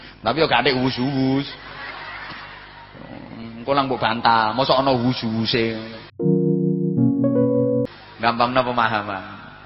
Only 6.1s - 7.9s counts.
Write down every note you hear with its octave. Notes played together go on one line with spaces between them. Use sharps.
D#3 F#3 C#4 F4 A#4
B2 A#3 C#4
C#5
B4